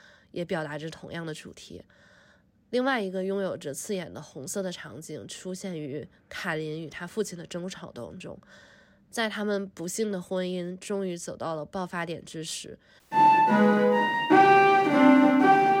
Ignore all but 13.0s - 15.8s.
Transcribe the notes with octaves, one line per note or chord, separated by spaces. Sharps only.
A5
G#3 B4
A#5
G4
C4 D4
G4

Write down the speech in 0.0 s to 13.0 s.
也表达着同样的主题。另外一个拥有着刺眼的红色的场景出现于卡琳与他父亲的争吵当中，在他们不幸的婚姻终于走到了爆发点之时，